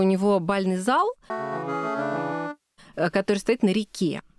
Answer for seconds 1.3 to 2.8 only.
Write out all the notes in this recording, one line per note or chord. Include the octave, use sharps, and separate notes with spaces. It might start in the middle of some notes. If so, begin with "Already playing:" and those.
Already playing: A3 F#4
C#3
E3
C#4 G#4
A3
C#3 D4
E3